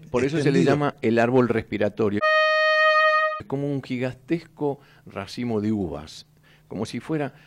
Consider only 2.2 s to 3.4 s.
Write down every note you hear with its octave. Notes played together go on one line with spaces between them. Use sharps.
D#5